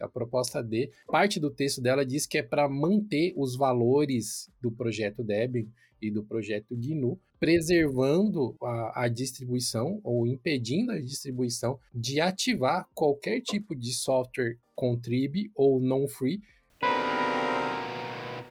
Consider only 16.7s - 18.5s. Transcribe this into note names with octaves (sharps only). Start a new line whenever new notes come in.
D#2 B2 D3 A#3 C4 A#4 B4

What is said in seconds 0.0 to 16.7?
A proposta D, parte do texto dela diz que é para manter os valores do projeto Debian e do projeto GNU, preservando a, a, distribuição ou impedindo a distribuição de ativar qualquer tipo de software contrib ou non-free